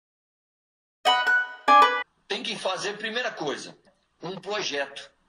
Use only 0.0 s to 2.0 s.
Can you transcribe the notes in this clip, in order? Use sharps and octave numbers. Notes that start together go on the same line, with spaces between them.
D#5 F#5 B5
F#6
D4 D5 G#5
B4